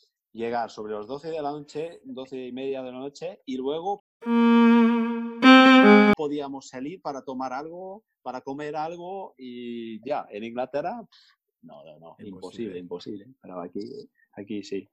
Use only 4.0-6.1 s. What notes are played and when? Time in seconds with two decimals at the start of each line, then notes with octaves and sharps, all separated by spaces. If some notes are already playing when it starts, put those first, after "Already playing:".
4.25 A#3
5.43 C4
5.83 G#3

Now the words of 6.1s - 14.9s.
podíamos salir para tomar algo, para comer algo, y ya, en Inglaterra, no, no, no, imposible, imposible. Pero aquí, aquí sí.